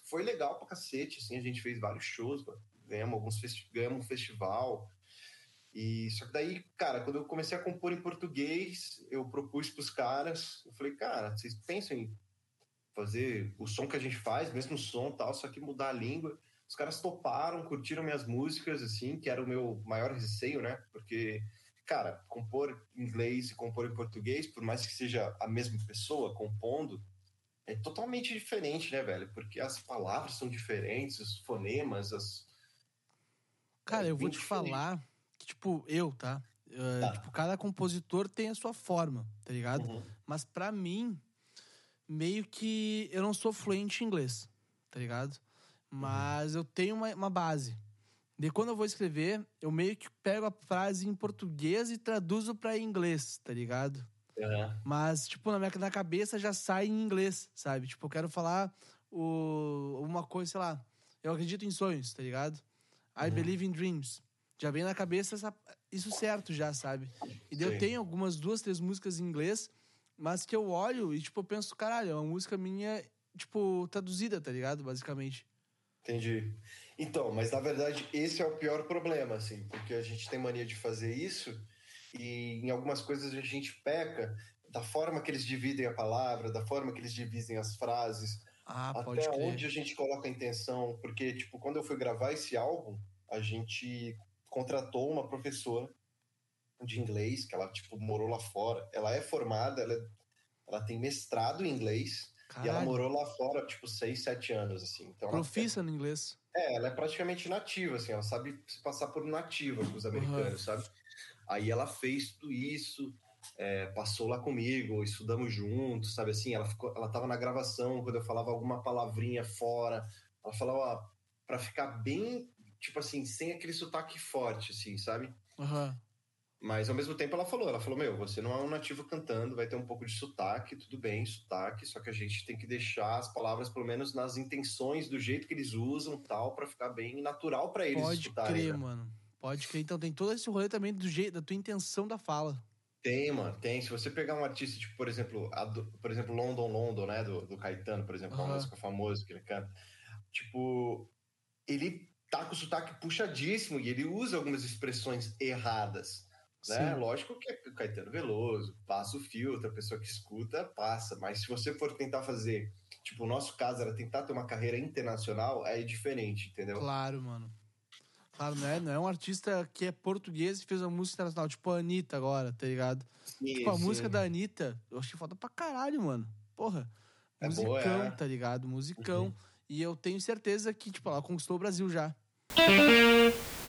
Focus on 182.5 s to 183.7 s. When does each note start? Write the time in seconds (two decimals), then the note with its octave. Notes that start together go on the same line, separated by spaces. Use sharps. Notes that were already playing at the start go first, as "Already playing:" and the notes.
182.58 E4
182.68 G3
182.78 D4
182.88 A#3